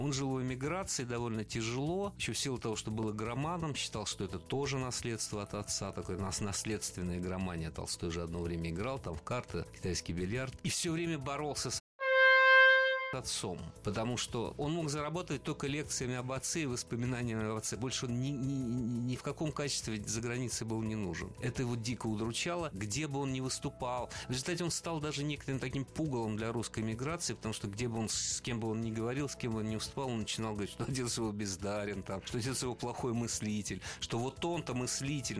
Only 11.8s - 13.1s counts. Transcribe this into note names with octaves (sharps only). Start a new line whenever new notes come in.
C5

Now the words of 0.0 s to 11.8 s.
Он жил в эмиграции довольно тяжело, еще в силу того, что был игроманом, считал, что это тоже наследство от отца, такое нас наследственное игромания. Толстой же одно время играл там в карты, китайский бильярд, и все время боролся с